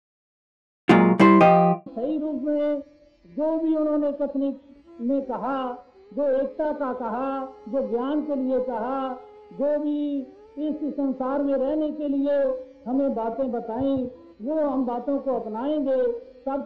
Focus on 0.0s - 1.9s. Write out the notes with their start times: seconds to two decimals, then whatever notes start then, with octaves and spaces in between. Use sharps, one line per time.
0.89 A#2 F#3 G#3 F4
1.19 G3 E4 C5
1.41 F3 G4 D#5